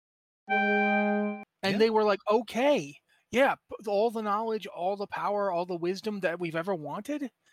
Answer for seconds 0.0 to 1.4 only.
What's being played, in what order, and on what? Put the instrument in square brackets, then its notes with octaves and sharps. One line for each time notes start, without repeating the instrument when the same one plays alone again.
[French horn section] G#3 [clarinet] G5